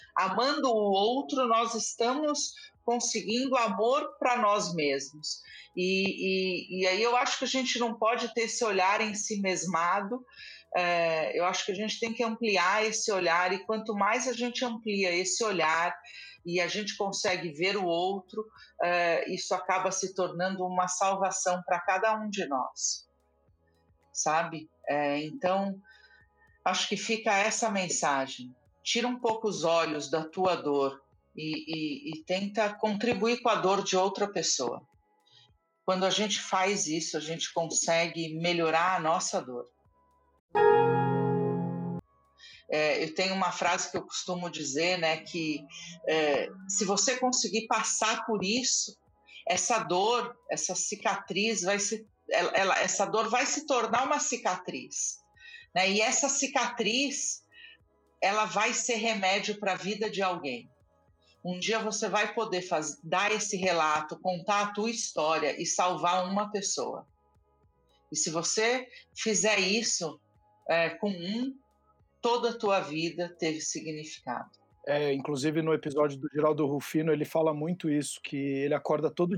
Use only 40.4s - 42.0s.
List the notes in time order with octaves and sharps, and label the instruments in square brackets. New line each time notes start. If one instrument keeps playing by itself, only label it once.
[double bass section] C3 F3 [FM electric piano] G#4 [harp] A#4 G#5 A#5